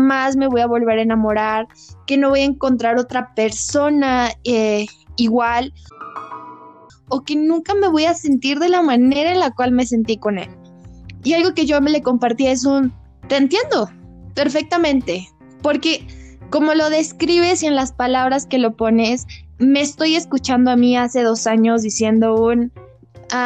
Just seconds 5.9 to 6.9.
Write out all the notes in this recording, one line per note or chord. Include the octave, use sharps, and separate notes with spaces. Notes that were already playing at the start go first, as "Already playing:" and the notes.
Already playing: D6 E6
D#6 F6
C#6 D#6
B5 C#6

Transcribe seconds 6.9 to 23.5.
o que nunca me voy a sentir de la manera en la cual me sentí con él. Y algo que yo me le compartí es un, te entiendo perfectamente, porque como lo describes y en las palabras que lo pones, me estoy escuchando a mí hace dos años diciendo un,